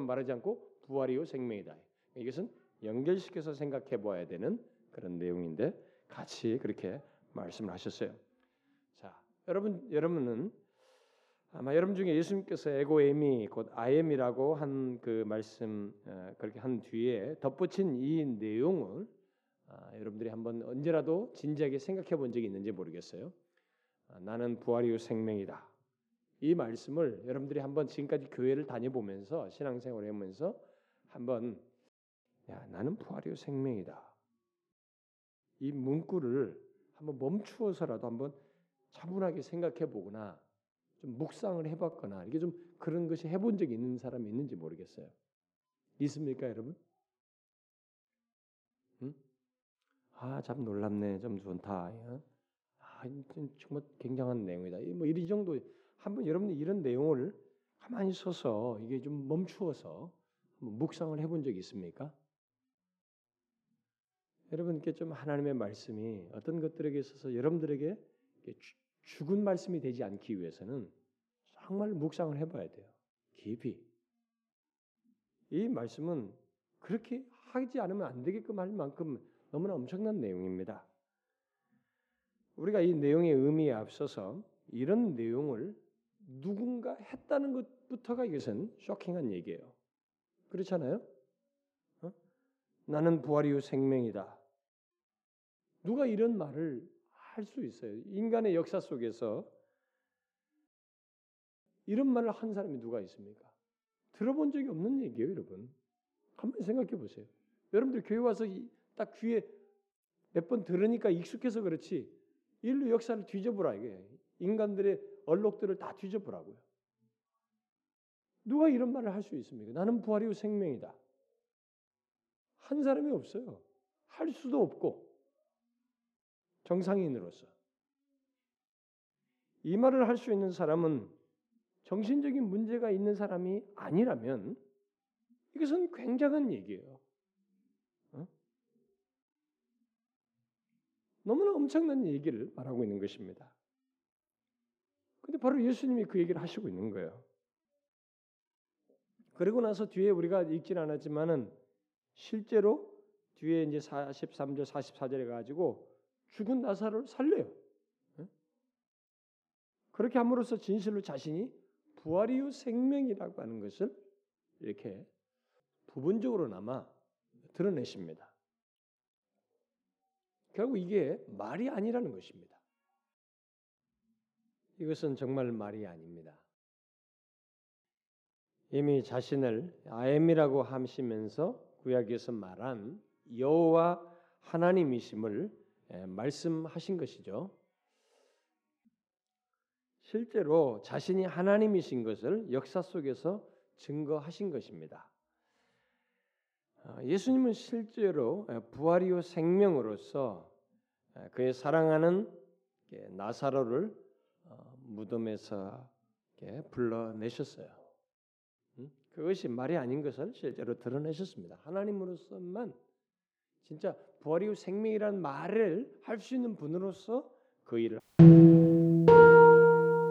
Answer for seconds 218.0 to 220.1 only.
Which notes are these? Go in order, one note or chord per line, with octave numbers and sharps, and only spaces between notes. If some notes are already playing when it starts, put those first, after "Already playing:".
E3
A#4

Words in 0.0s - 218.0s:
말하지 않고 부활이요 생명이다. 이것은 연결시켜서 생각해 보아야 되는 그런 내용인데 같이 그렇게 말씀을 하셨어요. 자, 여러분 여러분은 아마 여러분 중에 예수님께서 에고엠이 곧 아엠이라고 한그 말씀 어, 그렇게 한 뒤에 덧붙인 이 내용을 아, 여러분들이 한번 언제라도 진지하게 생각해 본 적이 있는지 모르겠어요. 아, 나는 부활이요 생명이다. 이 말씀을 여러분들이 한번 지금까지 교회를 다녀보면서 신앙생활을 하면서 한번 야 나는 부활이요 생명이다. 이 문구를 한번 멈추어서라도 한번 차분하게 생각해 보거나 좀 묵상을 해봤거나 이게 좀 그런 것이 해본 적이 있는 사람이 있는지 모르겠어요. 있습니까, 여러분? 응? 아, 참 놀랍네, 좀 좋다. 아, 정말 굉장한 내용이다. 뭐이 정도 한번 여러분이 이런 내용을 가만히 서서 이게 좀 멈추어서 묵상을 해본 적이 있습니까? 여러분께 좀 하나님의 말씀이 어떤 것들에게 있어서 여러분들에게 죽은 말씀이 되지 않기 위해서는 정말 묵상을 해봐야 돼요. 깊이. 이 말씀은 그렇게 하지 않으면 안 되게끔 할 만큼 너무나 엄청난 내용입니다. 우리가 이 내용의 의미에 앞서서 이런 내용을 누군가 했다는 것부터가 이것은 쇼킹한 얘기예요. 그렇잖아요? 어? 나는 부활이요 생명이다. 누가 이런 말을 할수 있어요? 인간의 역사 속에서 이런 말을 한 사람이 누가 있습니까? 들어본 적이 없는 얘기예요, 여러분. 한번 생각해 보세요. 여러분들 교회 와서 딱 귀에 몇번 들으니까 익숙해서 그렇지 인류 역사를 뒤져보라 이게 인간들의 얼록들을 다 뒤져보라고요. 누가 이런 말을 할수 있습니까? 나는 부활이요 생명이다. 한 사람이 없어요. 할 수도 없고 정상인으로서 이 말을 할수 있는 사람은 정신적인 문제가 있는 사람이 아니라면 이것은 굉장한 얘기예요. 어? 너무나 엄청난 얘기를 말하고 있는 것입니다. 근데 바로 예수님이 그 얘기를 하시고 있는 거예요. 그리고 나서 뒤에 우리가 읽진 않았지만은 실제로 뒤에 이제 43절 44절에 가지고 죽은 나사로를 살려요. 예? 그렇게 함으로써 진실로 자신이 부활이요 생명이라고 하는 것을 이렇게 부분적으로나마 드러내십니다. 결국 이게 말이 아니라는 것입니다. 이것은 정말 말이 아닙니다. 이미 자신을 아엠이라고 하시면서 구약에서 말한 여호와 하나님이심을 예, 말씀하신 것이죠. 실제로 자신이 하나님이신 것을 역사 속에서 증거하신 것입니다. 어, 예수님은 실제로 예, 부활이요 생명으로서 예, 그의 사랑하는 나사로를 어, 무덤에서 불러내셨어요. 음? 그것이 말이 아닌 것을 실제로 드러내셨습니다. 하나님으로서만 진짜 부활이고 생명이라는 말을 할수 있는 분으로서 그 일을